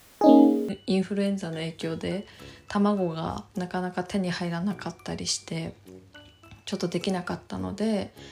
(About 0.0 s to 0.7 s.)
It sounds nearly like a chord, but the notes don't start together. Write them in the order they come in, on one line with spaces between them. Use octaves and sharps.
G#4 D#4 C#4 A#3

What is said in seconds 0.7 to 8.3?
インフルエンザの影響で卵がなかなか手に入らなかったりしてちょっとできなかったので、